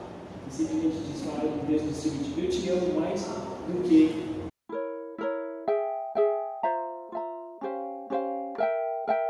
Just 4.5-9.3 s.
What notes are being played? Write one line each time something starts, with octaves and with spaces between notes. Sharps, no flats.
E4 A#4 C#5
E4 A#4 C#5
G#4 E5 G5
G#4 E5 G5
F4 C5 E5 A#5
F4 C5 E5 A#5
C#4 G4 C5 F5
C#4 G4 C5 F5
A#4 E5 G5
A#4 E5 G5